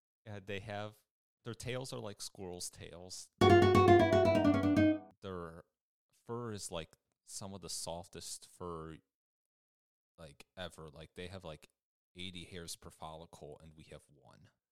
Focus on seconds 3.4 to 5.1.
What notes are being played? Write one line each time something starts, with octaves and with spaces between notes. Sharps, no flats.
F#4
F4
F#4
F#4
F4
E4
F#4
E4
D#4
D4
C#4
D4
D#4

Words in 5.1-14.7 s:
Their fur is like some of the softest fur like ever. Like they have like 80 hairs per follicle and we have one.